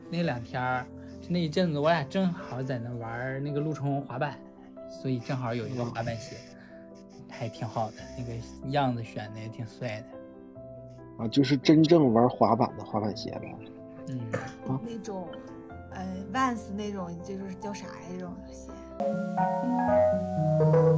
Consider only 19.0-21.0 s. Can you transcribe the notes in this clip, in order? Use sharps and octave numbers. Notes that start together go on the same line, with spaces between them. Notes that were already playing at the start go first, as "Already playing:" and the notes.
Already playing: G#3 C#5 F5
F3
F3 F#5 A#5
B3
G#5
F#2 D#5 F#5
F#3
D#3
D#3 A#4
B4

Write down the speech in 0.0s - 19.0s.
那两天儿，那一阵子我俩正好在那玩那个陆冲滑板，所以正好有一个滑板鞋，还挺好的。那个样子选的也挺帅的。啊，就是真正玩滑板的滑板鞋呗。嗯，那种，呃，Vans 那种，就是叫啥呀？这种鞋？